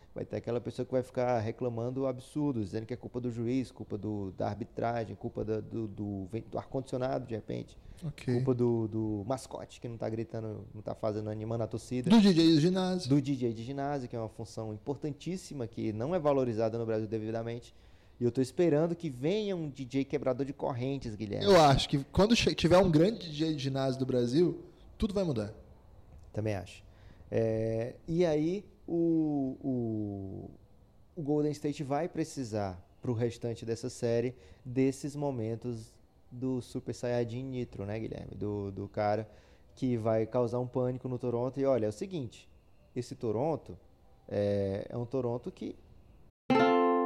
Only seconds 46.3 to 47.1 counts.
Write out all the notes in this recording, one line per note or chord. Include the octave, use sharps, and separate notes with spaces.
C4 F4 A4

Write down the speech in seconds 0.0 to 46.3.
vai ter aquela pessoa que vai ficar reclamando absurdos, dizendo que é culpa do juiz, culpa do, da arbitragem, culpa do, do, ven- do ar-condicionado, de repente. Ok. Culpa do, do mascote que não tá gritando, não tá fazendo, animando a torcida Do DJ do ginásio. do DJ de ginásio, que é uma função importantíssima que não é valorizada no Brasil devidamente. E eu tô esperando que venha um DJ quebrador de correntes, Guilherme. Eu acho que quando tiver um grande DJ de ginásio do Brasil, tudo vai mudar. Também acho. É, e aí o, o, o Golden State vai precisar pro restante dessa série desses momentos do Super Saiyajin Nitro, né, Guilherme? Do, do cara que vai causar um pânico no Toronto. E olha, é o seguinte: esse Toronto é, é um Toronto que